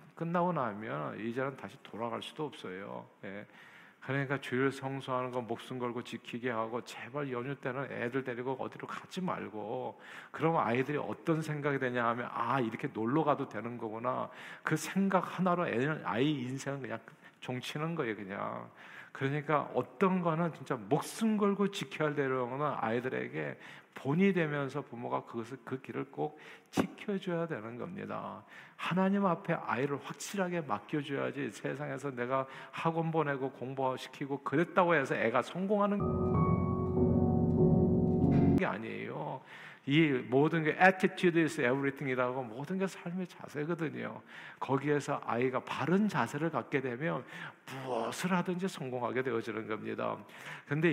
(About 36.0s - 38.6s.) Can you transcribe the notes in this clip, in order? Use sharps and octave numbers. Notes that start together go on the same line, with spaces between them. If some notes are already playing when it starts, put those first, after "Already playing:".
Already playing: F#1 E2 B2 F#3 D6 D#6
F#1 E2 B2 F#3 C#6
F#1 E2 B2 F#3
F#1 E2 B2 F#3
F#1 F2 C#3 F#3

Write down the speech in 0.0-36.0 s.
끝나고 나면 이제는 다시 돌아갈 수도 없어요. 예. 그러니까 주일 성수하는 거 목숨 걸고 지키게 하고 제발 연휴 때는 애들 데리고 어디로 가지 말고 그러면 아이들이 어떤 생각이 되냐 하면 아 이렇게 놀러 가도 되는 거구나. 그 생각 하나로 애, 아이 인생은 그냥 종치는 거예요 그냥. 그러니까 어떤 거는 진짜 목숨 걸고 지켜야 되는 아이들에게 본이 되면서 부모가 그것을 그 길을 꼭 지켜줘야 되는 겁니다. 하나님 앞에 아이를 확실하게 맡겨줘야지 세상에서 내가 학원 보내고 공부시키고 그랬다고 해서 애가 성공하는